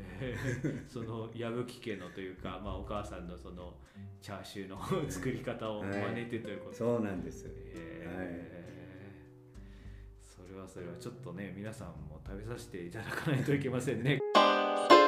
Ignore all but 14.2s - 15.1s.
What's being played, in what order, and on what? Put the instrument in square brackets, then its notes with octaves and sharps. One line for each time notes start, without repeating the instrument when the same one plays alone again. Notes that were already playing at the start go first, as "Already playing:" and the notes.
Already playing: [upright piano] G#4
[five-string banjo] G#3 B3 D4 G4 C5
[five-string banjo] D4 F4 A4 C5 [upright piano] G#4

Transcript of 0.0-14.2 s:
えー その矢吹家のというか、まあ、お母さんのそのチャーシューの作り方を真似てということ、そうなんです、えー。それはそれは。ちょっとね皆さんも食べさせていただかないといけませんね。